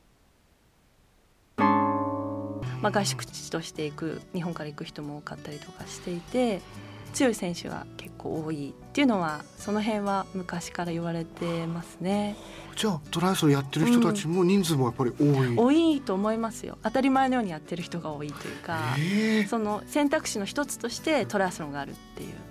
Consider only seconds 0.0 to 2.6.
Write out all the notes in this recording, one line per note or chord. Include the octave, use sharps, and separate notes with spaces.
G#2 C#4 D4 C#5 A5 C6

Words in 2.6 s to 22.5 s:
まあ、合宿地として行く日本から行く人も多かったりとかしていて強い選手が結構多いっていうのはその辺は昔から言われてますね。じゃあトライアスロンやってる人たちも人数もやっぱり多い、多いと思いますよ。当たり前のようにやってる人が多いというかえー。その選択肢の一つとしてトライアスロンがあるっていう